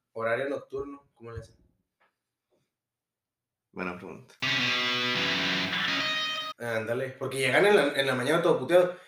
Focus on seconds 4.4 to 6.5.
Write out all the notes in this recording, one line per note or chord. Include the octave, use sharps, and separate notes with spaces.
C3 C#4
B2
F#2 E3
C#4 D#5
D#5